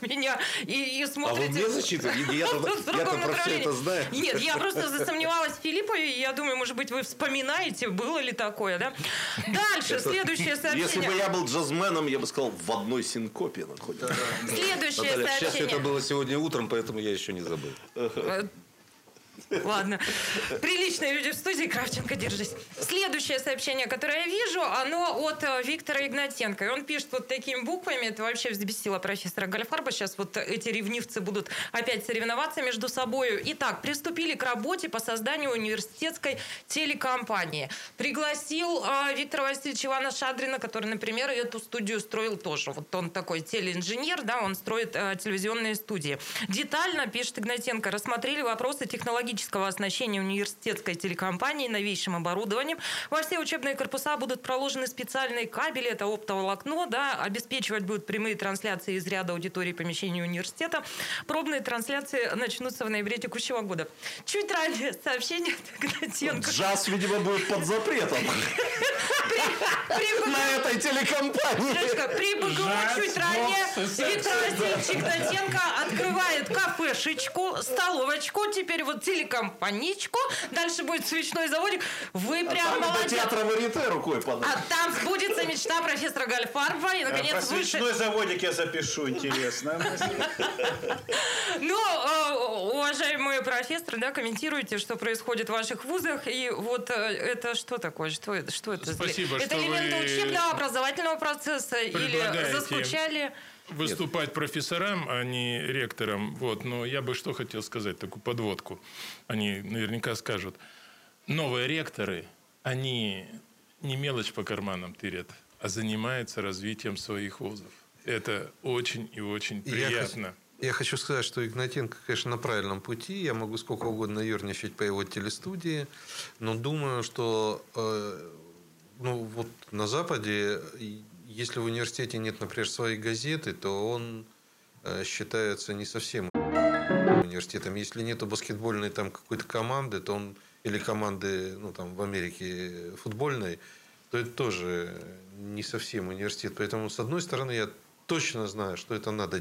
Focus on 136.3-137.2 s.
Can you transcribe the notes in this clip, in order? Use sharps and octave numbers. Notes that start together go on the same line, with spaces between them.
D#2 A#3
D#4 E5
G#6
C#3 F#3
A#2 D#3 F3 F#4 G4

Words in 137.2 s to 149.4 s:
университетом. Если нету баскетбольной там какой-то команды, то он или команды, ну там в Америке футбольной, то это тоже не совсем университет. Поэтому, с одной стороны, я точно знаю, что это надо